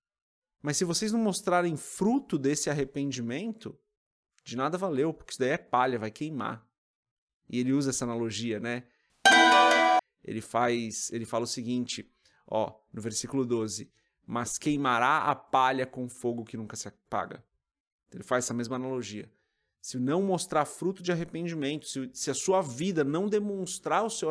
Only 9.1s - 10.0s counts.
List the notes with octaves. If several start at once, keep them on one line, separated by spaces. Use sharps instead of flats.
G5
E4 F#5
B4 D5
E4